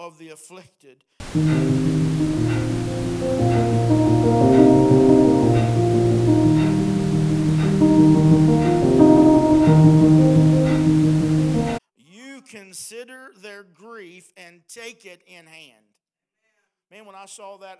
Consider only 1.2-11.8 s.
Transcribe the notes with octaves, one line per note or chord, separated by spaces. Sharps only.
D#3
C3
C3
D#3
D#3
D#4
A#2
C4
F3
C4
F3
C4
A#2
A#3
A#2
D#4
A#2
A#3
C3
D#4
C3
C3
D#4
A#3
A#2
A#2
F3
A#2
A#2
D#4
D#3
G3
G3
D#3
D#3
D#4
D#3
G3
D#4
D#3
D#3
D#3
A#3
F3
C3
D#4
D#4
D#4
D#4
D#3
D#3
D#3
C4
D#3
C4
D#4
D#3
D#3
D#3
C4
A#3